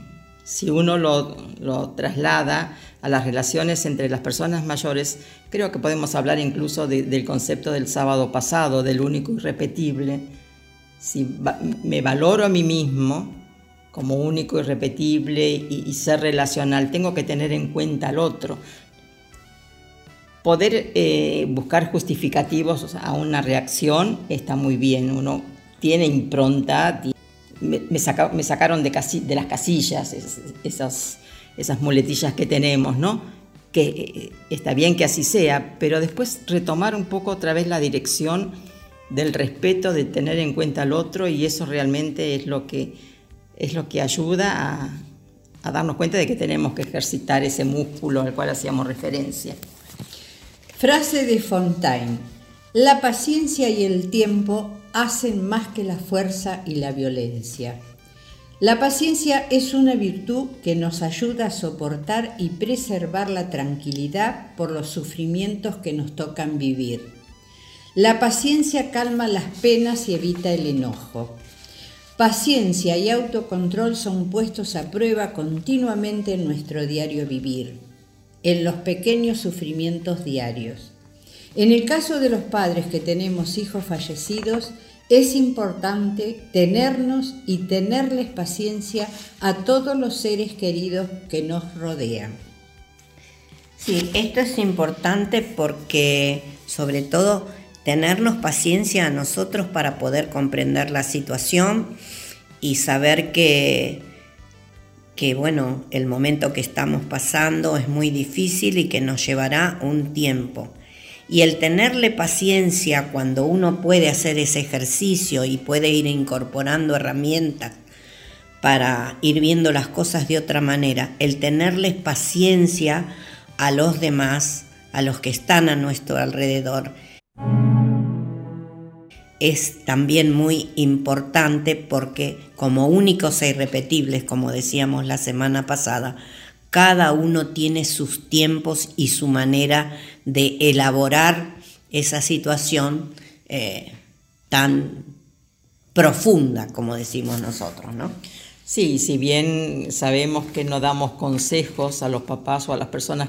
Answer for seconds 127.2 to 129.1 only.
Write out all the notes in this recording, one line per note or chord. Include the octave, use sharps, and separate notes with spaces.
B2 D3 G#3 A3 C#4
E3